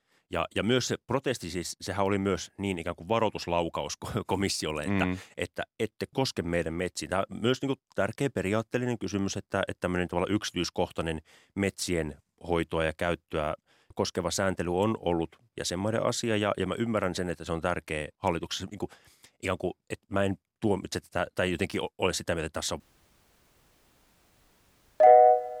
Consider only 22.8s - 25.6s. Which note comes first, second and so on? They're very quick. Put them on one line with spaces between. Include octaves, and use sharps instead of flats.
D#5 F#5 B4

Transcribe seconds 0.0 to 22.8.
Ja, ja myös se protesti siis, sehän oli myös niin ikään kuin varoituslaukaus komissiolle, että, mm. että ette koske meidän metsiin. Tämä on myös niin kuin tärkeä periaatteellinen kysymys, että, että tämmöinen tavallaan yksityiskohtainen metsien hoitoa ja käyttöä koskeva sääntely on ollut jäsenmaiden asia ja, ja mä ymmärrän sen, että se on tärkeä hallituksessa. Niin kuin, ikään kuin, että mä en tuomitse tätä, tai jotenkin ole sitä mieltä, että tässä on